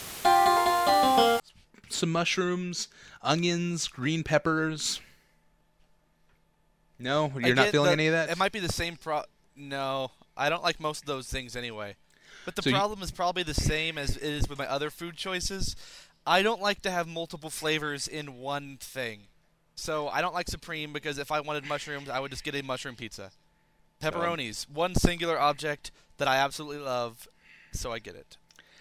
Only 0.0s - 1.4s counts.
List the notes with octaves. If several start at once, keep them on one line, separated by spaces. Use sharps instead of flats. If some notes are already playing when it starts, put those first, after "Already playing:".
F4 G4
F4
A#4 F5
F4
D4 G4
C4
A#3 A#4 F5